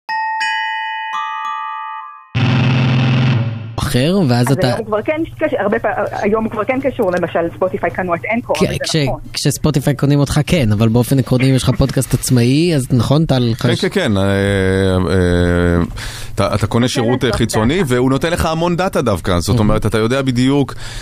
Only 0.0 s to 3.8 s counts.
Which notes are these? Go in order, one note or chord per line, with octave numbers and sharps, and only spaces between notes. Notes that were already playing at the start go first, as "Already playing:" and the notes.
A5 A#6
G#6 A#6 B6 D#7 F#7
C6 D6 D#6
D6
A2 C3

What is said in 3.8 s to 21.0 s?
אחר, ואז אז אתה... היום כבר כן קשור, הרבה פעמים, היום הוא כבר כן קשור, למשל ספוטיפיי קנו את Anchor, כ- כש, נכון. כשספוטיפיי קונים אותך כן, אבל באופן עקרוני אם יש לך פודקאסט עצמאי, אז נכון טל? כן, כן, כן, אה, אה, אתה אתה קונה שירות אה, חיצוני דאטה. והוא נותן לך המון דאטה דווקא, זאת אומרת, אתה יודע בדיוק